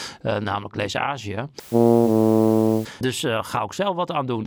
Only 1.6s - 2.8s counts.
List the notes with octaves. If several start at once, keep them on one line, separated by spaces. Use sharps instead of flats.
A#2
A2